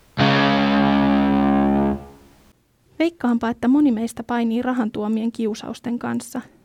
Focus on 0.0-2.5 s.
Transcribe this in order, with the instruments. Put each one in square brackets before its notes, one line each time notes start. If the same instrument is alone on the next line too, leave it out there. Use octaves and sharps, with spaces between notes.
[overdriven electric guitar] C#2 C#3